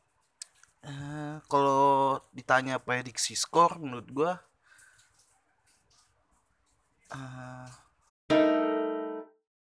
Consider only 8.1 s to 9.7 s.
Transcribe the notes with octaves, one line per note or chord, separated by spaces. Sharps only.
G3 A3 D#4 A#4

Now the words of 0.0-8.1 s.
Uh, kalau ditanya prediksi skor menurut gue uh,